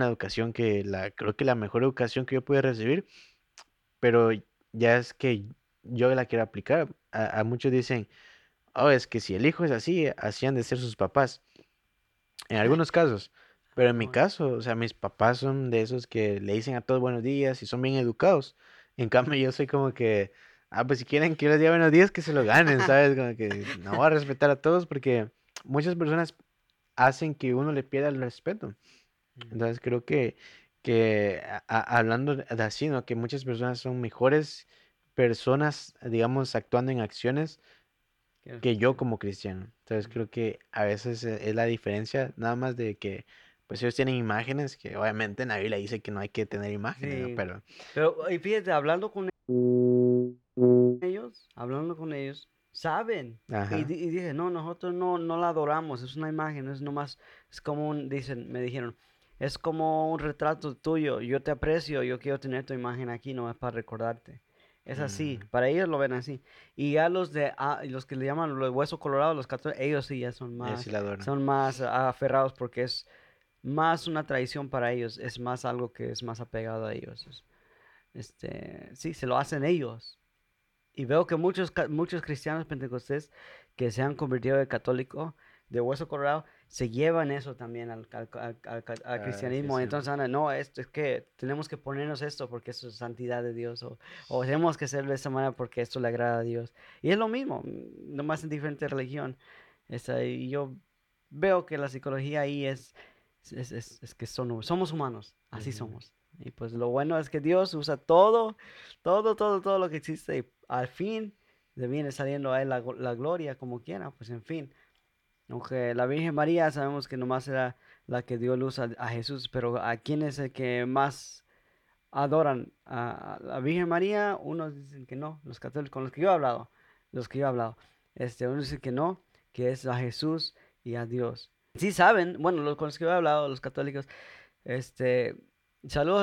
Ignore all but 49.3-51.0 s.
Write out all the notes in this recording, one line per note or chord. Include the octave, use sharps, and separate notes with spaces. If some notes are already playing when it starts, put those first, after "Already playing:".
B2
B2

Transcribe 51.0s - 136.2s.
ellos, hablando con ellos, saben. Ajá. Y, y dije, no, nosotros no, no la adoramos, es una imagen, es nomás, es como un, dicen, me dijeron, es como un retrato tuyo, yo te aprecio, yo quiero tener tu imagen aquí nomás para recordarte. Es así, Mm. para ellos lo ven así. Y ya los de, ah, los que le llaman los huesos colorados, los católicos, ellos sí ya son más, sí adoran. son más aferrados porque es más una tradición para ellos, es más algo que es más apegado a ellos. es- este, sí, se lo hacen ellos. Y veo que muchos, muchos cristianos pentecostés que se han convertido de católico, de hueso colorado, se llevan eso también al, al- al- al- Ah, sí, cristianismo. sí. Entonces, andan, no, esto es que tenemos que ponernos esto porque eso es santidad de Dios, o, o tenemos que hacerlo de esta manera porque esto le agrada a Dios. Y es lo mismo, nomás en diferente religión. Esta, y yo veo que la psicología ahí es, es, es- es que son, somos humanos, así somos. Y pues lo bueno es que Dios usa todo, todo, todo, todo lo que existe y al fin le viene saliendo a él la, la gloria como quiera, pues en fin. Aunque la Virgen María sabemos que nomás era la que dio luz a, a Jesús, pero ¿a quién es el que más adoran? ¿A, a la Virgen María? Unos dicen que no, los católicos, con los que yo he hablado, los que yo he hablado. Este, unos dicen que no, que es a Jesús y a Dios. Sí saben, bueno, los con los que he hablado, los católicos, este, saludos